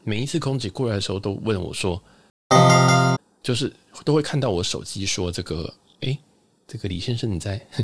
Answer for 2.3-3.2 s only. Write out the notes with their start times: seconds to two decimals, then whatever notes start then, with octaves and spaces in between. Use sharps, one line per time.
2.51 C3 F3 D#5
2.70 F5
2.89 F5